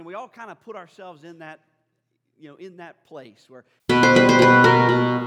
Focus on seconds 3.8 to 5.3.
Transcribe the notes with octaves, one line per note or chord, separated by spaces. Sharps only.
B2 B4
C5
G3 B4
C5
B2 B4
B2 A#4
B2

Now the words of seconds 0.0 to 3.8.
And we all kind of put ourselves in that you know, in that place where